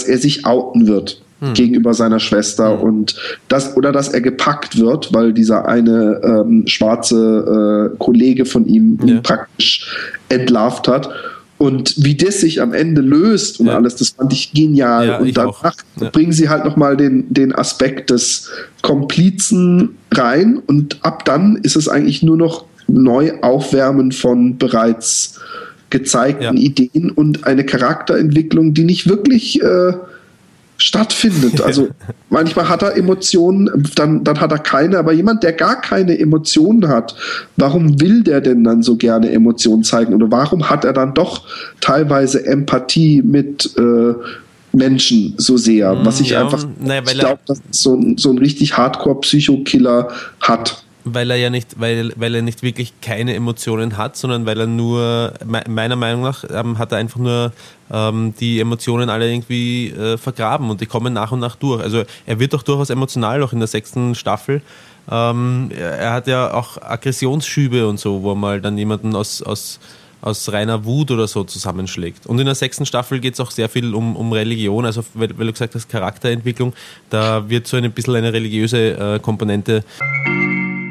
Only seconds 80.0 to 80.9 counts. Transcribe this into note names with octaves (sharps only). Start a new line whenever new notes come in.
C#3 C7
C#7
F#3 A#3 D4 F4 C7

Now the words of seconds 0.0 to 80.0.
er sich outen wird hm. gegenüber seiner Schwester hm. und das oder dass er gepackt wird, weil dieser eine ähm, schwarze äh, Kollege von ihm ja. praktisch entlarvt hat. Und wie das sich am Ende löst und ja. alles, das fand ich genial. Ja, und ich danach ja. bringen sie halt nochmal den, den Aspekt des Komplizen rein und ab dann ist es eigentlich nur noch neu aufwärmen von bereits gezeigten Ideen und eine Charakterentwicklung, die nicht wirklich äh, stattfindet. Also manchmal hat er Emotionen, dann, dann hat er keine, aber jemand, der gar keine Emotionen hat, warum will der denn dann so gerne Emotionen zeigen? Oder warum hat er dann doch teilweise Empathie mit äh, Menschen so sehr? Was ich ja, einfach, naja, ich glaube, dass so, so ein richtig Hardcore-Psychokiller hat weil er ja nicht, weil, weil er nicht wirklich keine Emotionen hat, sondern weil er nur, meiner Meinung nach, ähm, hat er einfach nur ähm, die Emotionen alle irgendwie äh, vergraben und die kommen nach und nach durch. Also er wird doch durchaus emotional, auch in der sechsten Staffel. Ähm, er, hat ja auch Aggressionsschübe und so, wo er mal dann jemanden aus, aus aus reiner Wut oder so zusammenschlägt. Und in der sechsten Staffel geht es auch sehr viel um, um Religion, also weil, weil, du gesagt hast, Charakterentwicklung, da wird so ein bisschen eine religiöse äh, Komponente